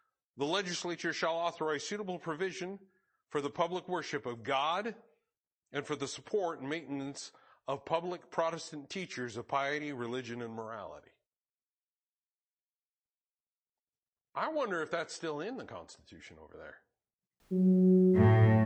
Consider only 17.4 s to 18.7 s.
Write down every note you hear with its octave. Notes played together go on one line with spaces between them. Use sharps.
F#3
A2